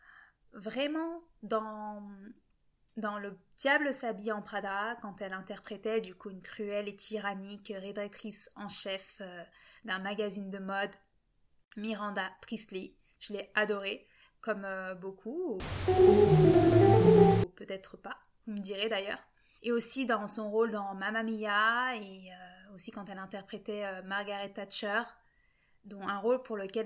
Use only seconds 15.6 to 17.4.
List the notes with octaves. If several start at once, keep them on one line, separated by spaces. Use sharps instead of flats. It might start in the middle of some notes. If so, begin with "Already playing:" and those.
F#2
F#2 F#4
G4
G#3 G#4
G4
D#3
F#4
A2 E4
F4
A2 E4
F4
G#3 G4
A4
F3
G#4
A2 G4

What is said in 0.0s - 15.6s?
vraiment dans. Dans Le Diable s'habille en Prada, quand elle interprétait du coup une cruelle et tyrannique rédactrice en chef. Euh, d'un magazine de mode, Miranda Priestley. Je l'ai adorée, comme euh, beaucoup,